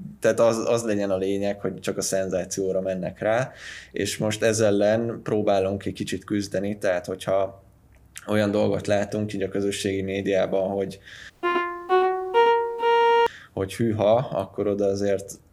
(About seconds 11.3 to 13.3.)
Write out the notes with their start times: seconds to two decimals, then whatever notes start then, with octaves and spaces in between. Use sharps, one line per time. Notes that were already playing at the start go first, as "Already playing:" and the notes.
11.43 F4
11.89 F#4
12.34 A#4
12.80 A#4